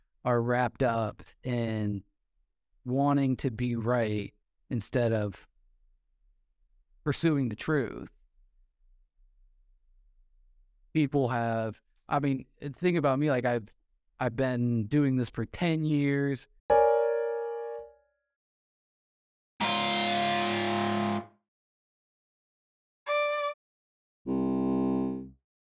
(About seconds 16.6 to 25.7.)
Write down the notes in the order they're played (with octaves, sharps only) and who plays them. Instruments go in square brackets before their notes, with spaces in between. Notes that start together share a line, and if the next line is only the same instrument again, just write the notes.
[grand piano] A#4 C#5 D5 G#5
[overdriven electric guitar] G#2 F4
[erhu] D5
[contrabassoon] C2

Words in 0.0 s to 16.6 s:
are wrapped up in wanting to be right instead of pursuing the truth. People have I mean, think about me like I've I've been doing this for 10 years.